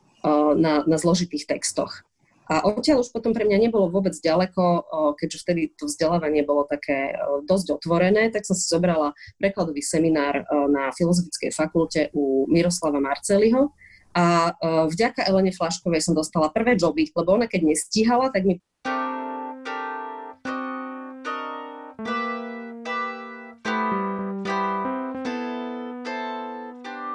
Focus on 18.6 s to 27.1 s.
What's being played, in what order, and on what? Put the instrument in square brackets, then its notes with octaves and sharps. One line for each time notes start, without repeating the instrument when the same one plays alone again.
[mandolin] A3 D4 G4 A#4 [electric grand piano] C4
[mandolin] A3 D4 G4 A#4
[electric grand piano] C4 [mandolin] D4 F#4 A#4 D#5
[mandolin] D4 F#4 A#4 D#5
[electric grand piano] A3
[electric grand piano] A#3 [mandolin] G4 B4 E5
[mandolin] G4 B4 E5
[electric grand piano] A3 [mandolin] B3 E4 G4 C5
[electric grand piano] G3
G3
[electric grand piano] G3 [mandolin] B3 E4 G4 C5
[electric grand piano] C4
C4
[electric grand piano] B3 [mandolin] E4 A4 C5
[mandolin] E4 A4 C5
D4 G4 C5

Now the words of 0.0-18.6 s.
na, na zložitých textoch. A odtiaľ už potom pre mňa nebolo vôbec ďaleko, keďže vtedy to vzdelávanie bolo také dosť otvorené, tak som si zobrala prekladový seminár na Filozofickej fakulte u Miroslava Marceliho, a uh, vďaka Elene Flaškovej som dostala prvé joby, lebo ona keď nestíhala, tak mi